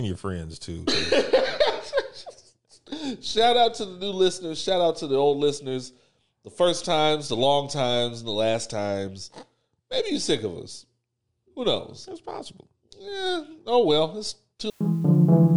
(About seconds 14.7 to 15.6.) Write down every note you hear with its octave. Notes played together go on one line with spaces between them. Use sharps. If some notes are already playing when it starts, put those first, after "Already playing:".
E3 G#3
D3 F3
E3 G#3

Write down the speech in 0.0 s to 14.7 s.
your friends too. Shout out to the new listeners. Shout out to the old listeners. The first times, the long times, and the last times. Maybe you're sick of us. Who knows? That's possible. Eh, oh well, it's too